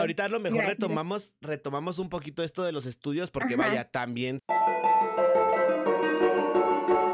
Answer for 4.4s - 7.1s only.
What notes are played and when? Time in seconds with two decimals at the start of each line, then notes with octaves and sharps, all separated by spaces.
4.49 E5 A5
4.67 B4
4.84 E5 A5
5.01 A4
5.17 C5 E5
5.35 A4
5.52 C5 E5
5.68 D#4
5.86 F#4 A#4 C#5
6.02 D#4
6.20 F#4 A#4 C#5
6.37 D4
6.55 F#4 A4 C#5
6.71 D4
6.88 F#4 A4 C#5